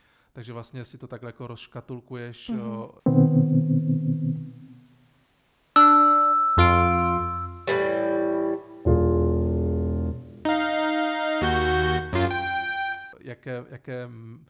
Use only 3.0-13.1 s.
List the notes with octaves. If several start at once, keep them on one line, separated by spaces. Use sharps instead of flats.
B2 D#3 B3 C4
D4 E6
F2 F4 D7
A2 C3 E3 G3
E1 F4 G#4
D#4 F5
D#2 F#4 G6
F#2 F4
G5